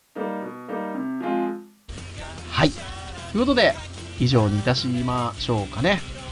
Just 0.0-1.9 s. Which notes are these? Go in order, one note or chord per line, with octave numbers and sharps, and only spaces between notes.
G3 A#3 D#4
B2
G3 A#3 D#4
C3
F3 G#3 C4 F4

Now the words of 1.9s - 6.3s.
はい。ということで、以上にいたしましょうかね。